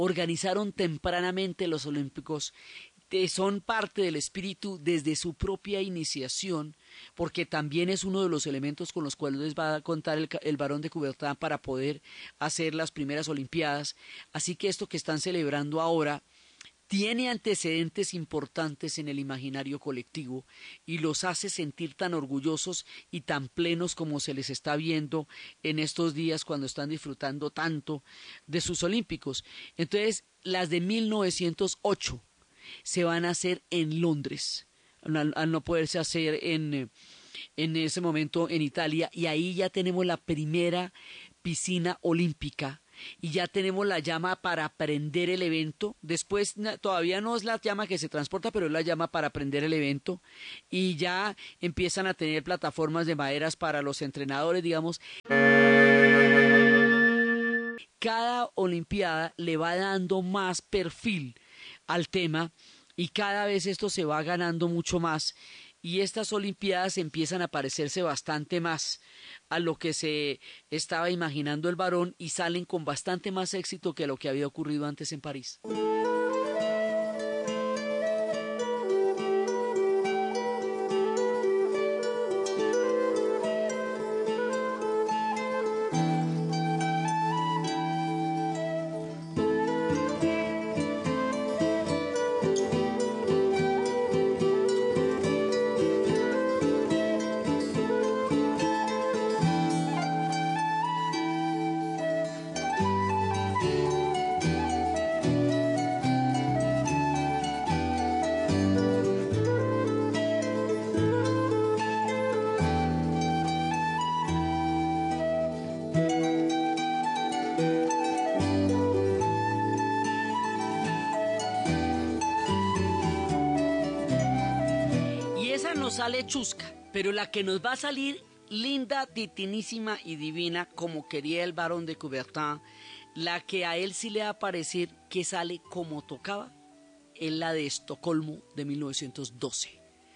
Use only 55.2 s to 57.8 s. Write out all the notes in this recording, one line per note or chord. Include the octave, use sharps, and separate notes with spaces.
C#3 A#3 A6